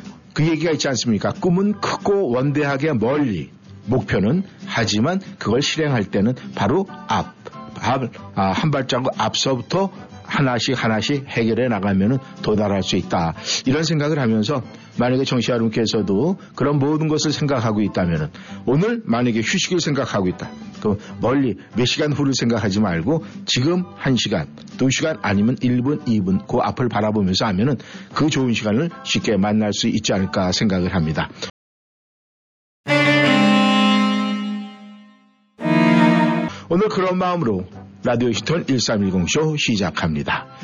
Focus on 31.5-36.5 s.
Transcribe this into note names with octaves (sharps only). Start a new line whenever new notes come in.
C#3 D4
G#3 C4
D#3 F3 A#3 D#4 E4